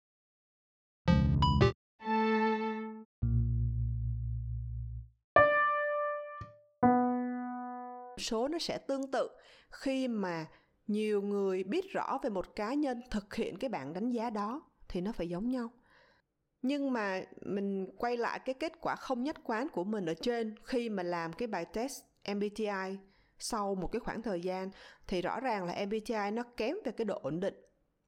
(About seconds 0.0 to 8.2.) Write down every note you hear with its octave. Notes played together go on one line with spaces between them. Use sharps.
E1 C#2 F3
B5
A#2 G4
A3 A4 A5
B1 A#2
D5
B3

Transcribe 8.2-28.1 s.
số nó sẽ tương tự khi mà nhiều người biết rõ về một cá nhân thực hiện cái bảng đánh giá đó thì nó phải giống nhau nhưng mà mình quay lại cái kết quả không nhất quán của mình ở trên khi mà làm cái bài test MBTI sau một cái khoảng thời gian thì rõ ràng là MBTI nó kém về cái độ ổn định